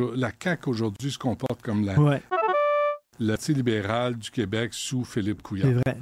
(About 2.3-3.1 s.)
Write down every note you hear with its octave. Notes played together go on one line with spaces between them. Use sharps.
F#4
E5
A4
F#4
D5